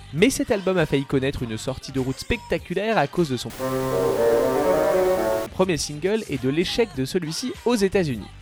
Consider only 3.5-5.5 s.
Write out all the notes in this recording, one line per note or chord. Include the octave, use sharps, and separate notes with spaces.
C3
F#2
G2
A2
A#2
D3
C3
D3
F#3
D#3
G3
F#3
F#3
A2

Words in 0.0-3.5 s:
Mais cet album a failli connaître une sortie de route spectaculaire à cause de son